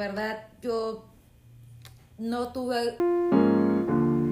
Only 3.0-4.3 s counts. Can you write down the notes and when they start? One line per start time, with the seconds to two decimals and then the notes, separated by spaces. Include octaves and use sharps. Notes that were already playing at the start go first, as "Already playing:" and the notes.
Already playing: F4
3.31 G#2 F3 A#3 C#4
3.87 D#2 D3 F3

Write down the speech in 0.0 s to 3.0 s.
verdad, yo no tuve